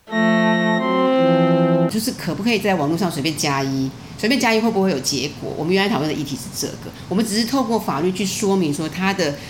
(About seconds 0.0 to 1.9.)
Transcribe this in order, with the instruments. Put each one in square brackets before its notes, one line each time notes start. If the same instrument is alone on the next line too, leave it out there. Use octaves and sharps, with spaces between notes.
[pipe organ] F3 A#6 [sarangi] A3
[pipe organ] F#3 C6 [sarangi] C4
[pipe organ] E3 F3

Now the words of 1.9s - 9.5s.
就是可不可以在网络上随便加一，随便加一会不会有结果？我们原来讨论的议题是这个。我们只是透过法律去说明说它的